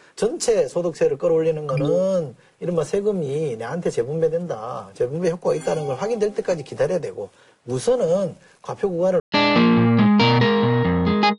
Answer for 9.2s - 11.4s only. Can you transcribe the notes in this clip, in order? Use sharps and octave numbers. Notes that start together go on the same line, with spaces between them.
G#3 D4
F3 A#3
A#2
G#3
B2 A#4
G#3 A#4
B2
F2
G#3
G#4